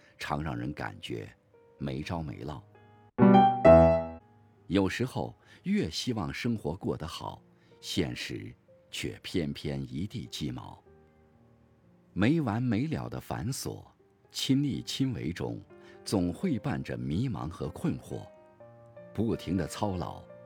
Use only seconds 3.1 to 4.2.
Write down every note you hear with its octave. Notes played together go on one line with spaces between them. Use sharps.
B2 G3
G5
E2 E5